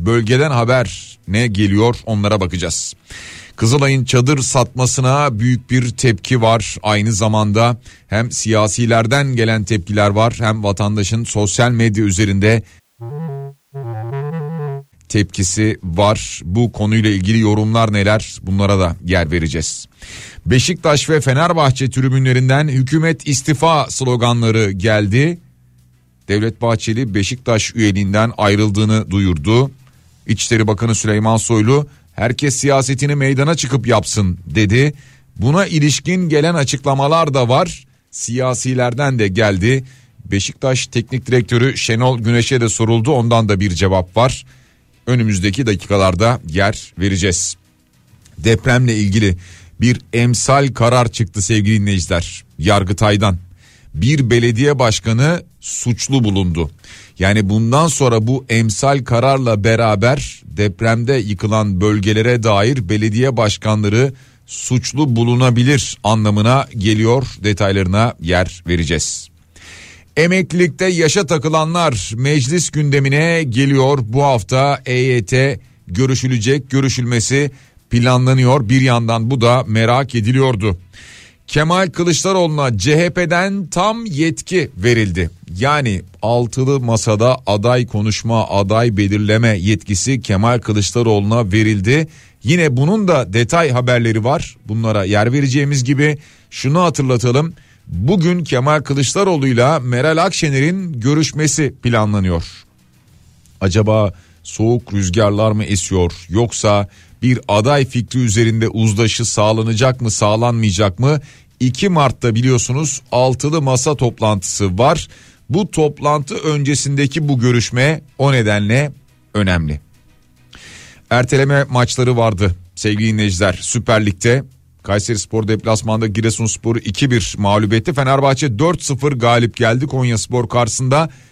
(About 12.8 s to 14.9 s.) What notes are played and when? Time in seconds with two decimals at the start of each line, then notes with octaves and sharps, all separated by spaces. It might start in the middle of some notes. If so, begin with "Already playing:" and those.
13.01 A#2
13.10 D3
13.19 E3
13.28 C#3
13.75 C#3
13.84 A#2
13.94 A2
14.03 A#2
14.12 C#3
14.22 D3
14.32 E3
14.40 D3
14.49 E3
14.59 D3
14.68 C#3